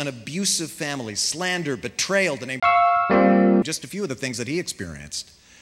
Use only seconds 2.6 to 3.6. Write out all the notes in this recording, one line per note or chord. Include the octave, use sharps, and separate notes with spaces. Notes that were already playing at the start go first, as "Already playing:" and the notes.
F5 C#6 E6
G3 A#3 C4 F4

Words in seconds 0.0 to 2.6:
abusive family, slander, betrayal, to name